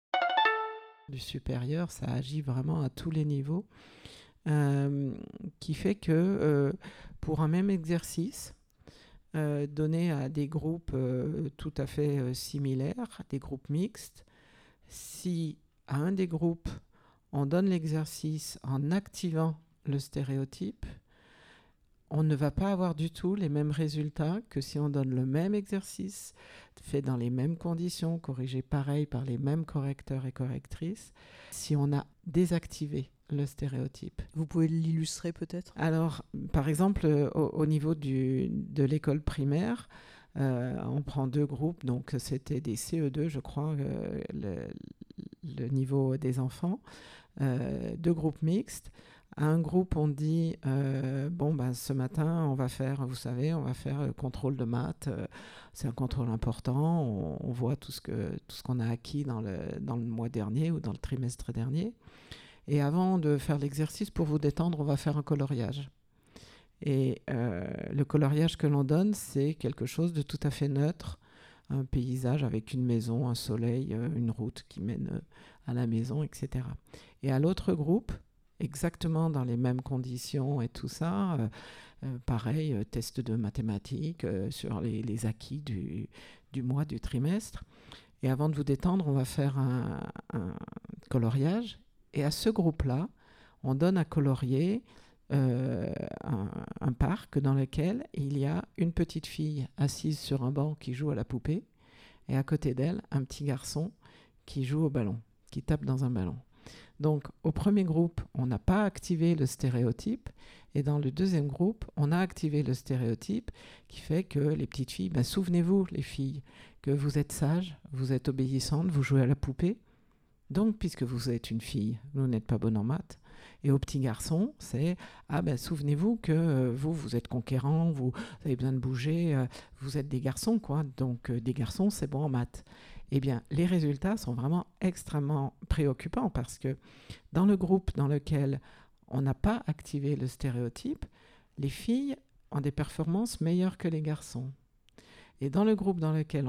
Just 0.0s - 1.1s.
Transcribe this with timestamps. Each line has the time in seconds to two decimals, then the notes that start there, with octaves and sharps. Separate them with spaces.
0.14 F#5
0.22 F5
0.29 F#5
0.37 A5
0.45 A4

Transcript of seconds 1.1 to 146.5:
du supérieur. Ça agit vraiment à tous les niveaux. Euh, qui fait que euh, pour un même exercice, donné à des groupes tout à fait similaires, des groupes mixtes, si à un des groupes, on donne l'exercice en activant le stéréotype, on ne va pas avoir du tout les mêmes résultats que si on donne le même exercice, fait dans les mêmes conditions, corrigé pareil par les mêmes correcteurs et correctrices, si on a désactivé le stéréotype. Vous pouvez l'illustrer peut-être? Alors, par exemple, au, niveau de l'école primaire, euh, on prend deux groupes, donc c'était des CE2, je crois, euh, le, niveau des enfants, euh, deux groupes mixtes. À un groupe, on dit bon, ben, ce matin, on va faire, vous savez, on va faire contrôle de maths. c'est un contrôle important. On, voit tout ce que tout ce qu'on a acquis dans le, dans le mois dernier ou dans le trimestre dernier. Et avant de faire l'exercice, pour vous détendre, on va faire un coloriage. Et euh, le coloriage que l'on donne, c'est quelque chose de tout à fait neutre, un paysage avec une maison, un soleil, euh, une route qui mène euh, à la maison, etc. Et à l'autre groupe, exactement dans les mêmes conditions et tout ça, pareil, test de mathématiques sur les, acquis du, du, mois, du trimestre. Et avant de vous détendre, on va faire un, un coloriage. Et à ce groupe-là, on donne à colorier euh, un, parc dans lequel il y a une petite fille assise sur un banc qui joue à la poupée et à côté d'elle un petit garçon qui joue au ballon, qui tape dans un ballon. Donc au premier groupe, on n'a pas activé le stéréotype et dans le deuxième groupe, on a activé le stéréotype qui fait que les petites filles, ben, souvenez-vous les filles, que vous êtes sages, vous êtes obéissantes, vous jouez à la poupée, Donc, puisque vous êtes une fille, vous n'êtes pas bonne en maths. Et au petit garçon, c'est ah ben souvenez-vous que euh, vous vous êtes conquérant, vous avez besoin de bouger, euh, vous êtes des garçons quoi. Donc euh, des garçons, c'est bon en maths. Eh bien, les résultats sont vraiment extrêmement préoccupants parce que dans le groupe dans lequel on n'a pas activé le stéréotype, les filles ont des performances meilleures que les garçons. Et dans le groupe dans lequel